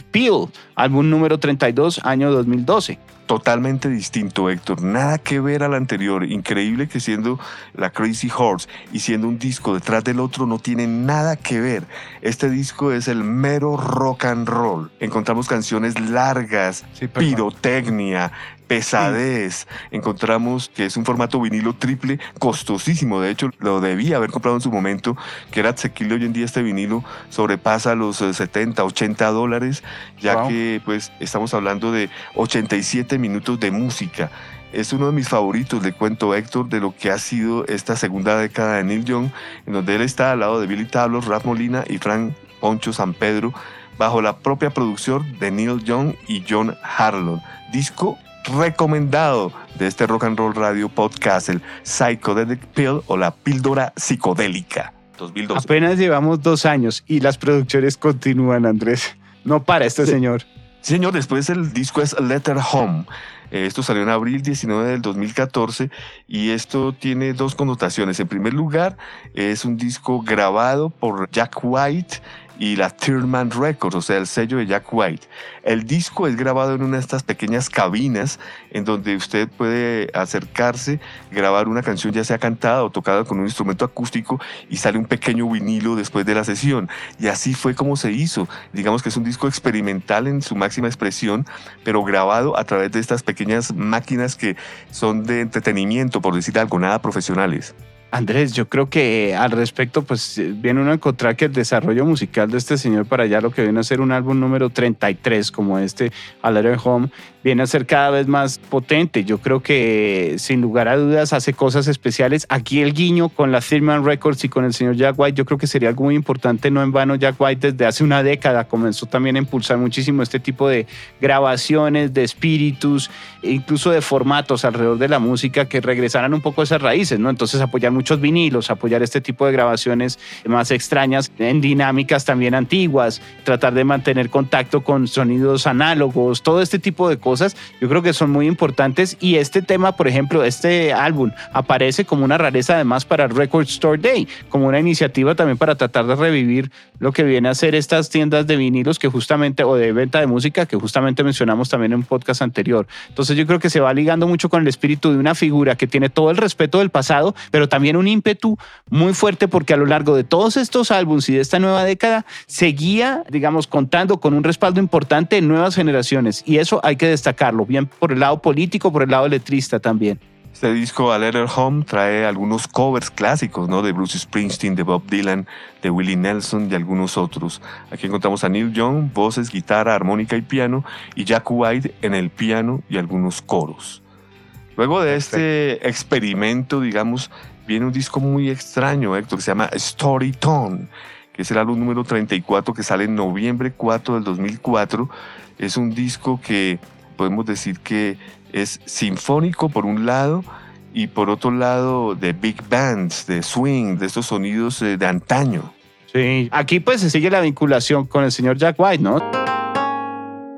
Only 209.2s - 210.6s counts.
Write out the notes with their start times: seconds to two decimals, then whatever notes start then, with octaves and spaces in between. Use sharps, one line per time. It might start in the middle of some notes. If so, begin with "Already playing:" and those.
Already playing: G#2 G3 A#3 D#4
209.33 C4
209.47 C4
209.75 C#4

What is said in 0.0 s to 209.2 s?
Peel, álbum número 32, año 2012 totalmente distinto, Héctor. Nada que ver al anterior. Increíble que siendo la Crazy Horse y siendo un disco detrás del otro no tiene nada que ver. Este disco es el mero rock and roll. Encontramos canciones largas, pirotecnia, pesadez. Encontramos que es un formato vinilo triple costosísimo. De hecho, lo debía haber comprado en su momento, que era asequible hoy en día este vinilo, sobrepasa los 70, eh, 80 dólares, ya que pues estamos hablando de 87 minutos de música. Es uno de mis favoritos, le cuento Héctor, de lo que ha sido esta segunda década de Neil Young, en donde él está al lado de Billy Tablos, Rap Molina y Frank Poncho San Pedro, bajo la propia producción de Neil Young y John Harlon. Disco recomendado de este Rock and Roll Radio Podcast, el Psychedelic Pill o la píldora psicodélica 2012. Apenas llevamos dos años y las producciones continúan, Andrés. No para este señor. Señor, después el disco es Letter Home. Eh, esto salió en abril 19 del 2014 y esto tiene dos connotaciones. En primer lugar, es un disco grabado por Jack White y la Thurman Records, o sea, el sello de Jack White. El disco es grabado en una de estas pequeñas cabinas en donde usted puede acercarse, grabar una canción ya sea cantada o tocada con un instrumento acústico y sale un pequeño vinilo después de la sesión. Y así fue como se hizo. Digamos que es un disco experimental en su máxima expresión, pero grabado a través de estas pequeñas máquinas que son de entretenimiento, por decir algo, nada profesionales. Andrés, yo creo que al respecto, pues viene uno a encontrar que el desarrollo musical de este señor para allá, lo que viene a ser un álbum número 33 como este, A Letter Home, viene a ser cada vez más potente. Yo creo que sin lugar a dudas hace cosas especiales. Aquí el guiño con la Thurman Records y con el señor Jack White, yo creo que sería algo muy importante. No en vano, Jack White desde hace una década comenzó también a impulsar muchísimo este tipo de grabaciones, de espíritus, e incluso de formatos alrededor de la música que regresaran un poco a esas raíces, ¿no? Entonces apoyar muchos vinilos, apoyar este tipo de grabaciones más extrañas en dinámicas también antiguas, tratar de mantener contacto con sonidos análogos, todo este tipo de cosas yo creo que son muy importantes y este tema, por ejemplo, este álbum aparece como una rareza además para Record Store Day, como una iniciativa también para tratar de revivir lo que viene a ser estas tiendas de vinilos que justamente, o de venta de música que justamente mencionamos también en un podcast anterior. Entonces yo creo que se va ligando mucho con el espíritu de una figura que tiene todo el respeto del pasado, pero también un ímpetu muy fuerte porque a lo largo de todos estos álbumes y de esta nueva década seguía, digamos, contando con un respaldo importante en nuevas generaciones y eso hay que destacar destacarlo, bien por el lado político, por el lado letrista también. Este disco, A Letter Home, trae algunos covers clásicos, ¿no? De Bruce Springsteen, de Bob Dylan, de Willie Nelson y algunos otros. Aquí encontramos a Neil Young, voces, guitarra, armónica y piano, y Jack White en el piano y algunos coros. Luego de este experimento, digamos, viene un disco muy extraño, Héctor, que se llama Story Tone, que es el álbum número 34 que sale en noviembre 4 del 2004. Es un disco que podemos decir que es sinfónico por un lado y por otro lado de big bands, de swing, de estos sonidos eh, de antaño. Sí, aquí pues se sigue la vinculación con el señor Jack White, ¿no?